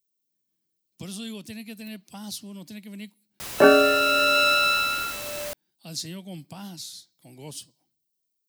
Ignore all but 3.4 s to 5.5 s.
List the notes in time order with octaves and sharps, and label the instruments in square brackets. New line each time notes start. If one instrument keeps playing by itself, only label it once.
[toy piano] C#4 G#4 D#5 [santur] D5 [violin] E6 [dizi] F6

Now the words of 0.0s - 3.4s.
Por eso digo, tiene que tener paz uno, tiene que venir